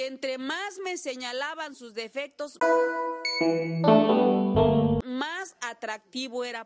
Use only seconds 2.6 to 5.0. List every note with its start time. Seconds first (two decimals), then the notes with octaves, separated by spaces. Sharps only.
2.61 E4 B4
3.25 C#7
3.41 E3
3.84 A3 D4
4.09 G3 B3
4.55 G1 A3 A#3